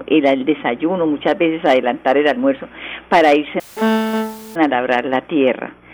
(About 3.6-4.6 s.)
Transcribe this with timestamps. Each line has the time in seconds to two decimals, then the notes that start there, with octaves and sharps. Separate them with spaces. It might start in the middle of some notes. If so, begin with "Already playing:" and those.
3.78 A3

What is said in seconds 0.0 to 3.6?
el, el desayuno, muchas veces adelantar el almuerzo para irse